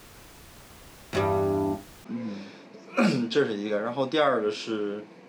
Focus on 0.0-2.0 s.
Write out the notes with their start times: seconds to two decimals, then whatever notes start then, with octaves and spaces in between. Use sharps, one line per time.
1.13 E2 G2 G3